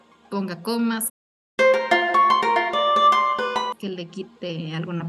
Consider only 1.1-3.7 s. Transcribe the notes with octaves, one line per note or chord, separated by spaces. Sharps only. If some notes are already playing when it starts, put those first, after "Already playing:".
C5
A#4
F4
C#6
C6
A#4
F4
D5
D5
C6
B4
B5